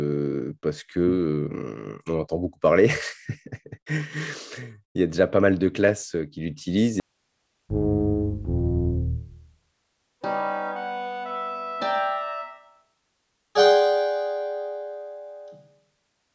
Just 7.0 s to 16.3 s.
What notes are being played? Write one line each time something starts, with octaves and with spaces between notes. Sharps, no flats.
G1 D2 G#2
D#1 F2
G3 B3 C#4 D#4
F#5
E5
D5 G5 A#5
G#4 D5 F#5 G5 C6